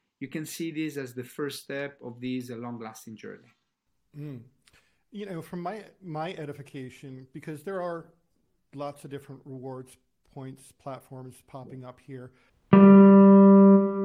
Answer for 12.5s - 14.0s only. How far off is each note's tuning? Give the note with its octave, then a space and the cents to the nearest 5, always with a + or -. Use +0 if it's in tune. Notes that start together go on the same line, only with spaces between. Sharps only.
G3 +5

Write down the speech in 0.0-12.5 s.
you can see this as the first step of this long-lasting journey. Mm. You know, from my my edification, because there are lots of different rewards points platforms popping up here.